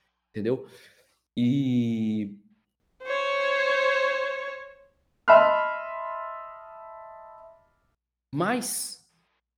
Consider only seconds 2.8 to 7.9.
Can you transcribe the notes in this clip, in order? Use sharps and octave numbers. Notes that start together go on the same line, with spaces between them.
C5 C#5
D#5 E5 A5 B5 C6 F6